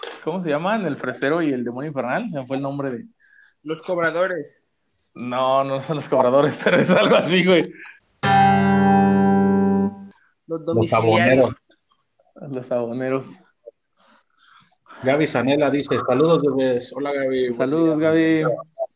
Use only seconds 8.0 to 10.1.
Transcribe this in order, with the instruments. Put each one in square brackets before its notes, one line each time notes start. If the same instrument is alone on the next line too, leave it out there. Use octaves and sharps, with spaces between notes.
[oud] G2 C#3 G3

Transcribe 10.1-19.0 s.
Los domiciliarios. Los aboneros. Gaby Sanela dice, saludos bebés. Hola Gaby. Saludos Gaby.